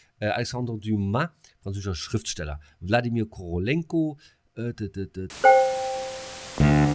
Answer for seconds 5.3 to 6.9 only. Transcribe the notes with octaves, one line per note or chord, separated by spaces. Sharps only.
C5 G5
D2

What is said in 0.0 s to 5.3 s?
Äh, Alexandre Dumas, französischer Schriftsteller. Wladimir Korolenko, äh,